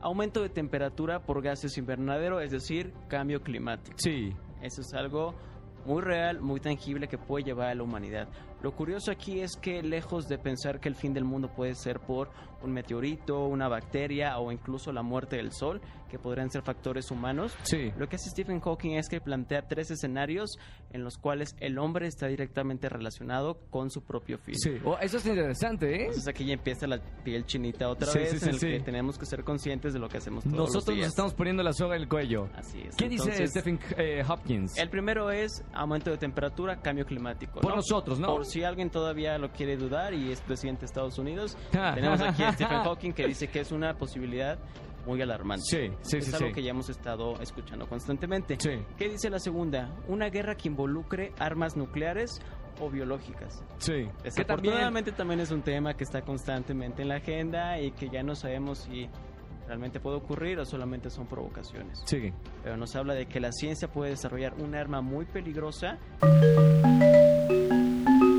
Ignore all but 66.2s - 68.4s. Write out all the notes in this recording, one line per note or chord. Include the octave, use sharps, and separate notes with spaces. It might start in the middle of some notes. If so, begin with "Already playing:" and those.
D#3
A#4
D#3
B3
D5
D5
F#4
B3
C4
F#4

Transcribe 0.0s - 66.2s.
Aumento de temperatura por gases invernadero, es decir, cambio climático. Sí. Eso es algo muy real, muy tangible que puede llevar a la humanidad. Lo curioso aquí es que lejos de pensar que el fin del mundo puede ser por un meteorito, una bacteria o incluso la muerte del sol, que podrían ser factores humanos, Sí. lo que hace Stephen Hawking es que plantea tres escenarios en los cuales el hombre está directamente relacionado con su propio fin. Sí. Oh, eso es interesante, ¿eh? Entonces aquí ya empieza la piel chinita otra Sí, vez, en el que tenemos que ser conscientes de lo que hacemos todos Nosotros los nos días. estamos poniendo la soga en el cuello. Así es. ¿Qué dice Entonces, Stephen eh, Hopkins? El primero es aumento de temperatura, cambio climático. Por ¿no? nosotros, ¿no? Por si alguien todavía lo quiere dudar y es presidente de Estados Unidos, Ah. tenemos aquí a Stephen Hawking que dice que es una posibilidad muy alarmante. Sí, sí, es sí, algo sí. que ya hemos estado escuchando constantemente. Sí. ¿Qué dice la segunda? Una guerra que involucre armas nucleares o biológicas. Sí. Que también... Desafortunadamente también es un tema que está constantemente en la agenda y que ya no sabemos si realmente puede ocurrir o solamente son provocaciones Sí. pero nos habla de que la ciencia puede desarrollar un arma muy peligrosa